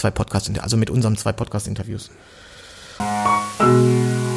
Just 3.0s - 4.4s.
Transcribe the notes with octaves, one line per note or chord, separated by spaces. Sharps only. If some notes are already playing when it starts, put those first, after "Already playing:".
Already playing: G#2 G#3
C#6
B2 G#3 E6